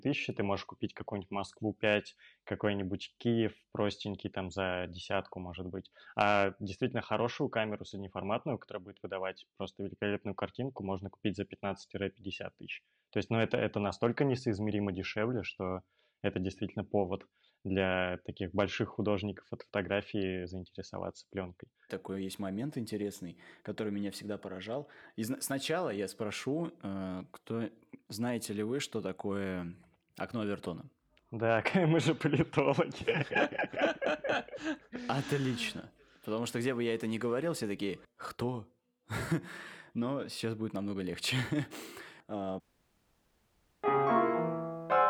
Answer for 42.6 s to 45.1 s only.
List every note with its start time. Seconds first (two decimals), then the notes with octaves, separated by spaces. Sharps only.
43.84 C#3 G4 G#4
44.07 A#3 E4 F4 C#6
44.35 E3
44.90 C5 D5 F#5 G#5 E6 F6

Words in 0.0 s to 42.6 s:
тысячи, ты можешь купить какую-нибудь Москву 5, какой-нибудь Киев простенький там за десятку, может быть. А действительно хорошую камеру среднеформатную, которая будет выдавать просто великолепную картинку, можно купить за 15-50 тысяч. То есть, ну, это, это настолько несоизмеримо дешевле, что это действительно повод для таких больших художников от фотографии заинтересоваться пленкой. Такой есть момент интересный, который меня всегда поражал. И сначала я спрошу, э, кто знаете ли вы, что такое окно Авертона? Да, мы же политологи. Отлично. Потому что где бы я это ни говорил, все такие, кто? Но сейчас будет намного легче. А,